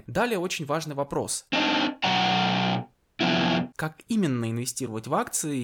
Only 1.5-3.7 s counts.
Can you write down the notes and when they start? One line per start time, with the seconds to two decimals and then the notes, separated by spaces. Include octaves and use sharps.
1.53 C4 D4 D#4
2.04 B2 F#3 D5 F#5 A#5
3.21 F#2 C3 D#3 F3 B3 E4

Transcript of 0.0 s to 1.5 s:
Далее очень важный вопрос.